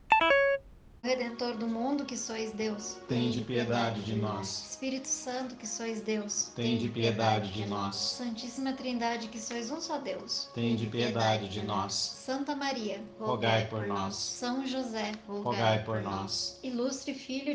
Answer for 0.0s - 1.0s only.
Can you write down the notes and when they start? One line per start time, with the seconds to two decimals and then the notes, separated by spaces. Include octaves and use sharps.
0.12 A5
0.21 E4
0.30 C#5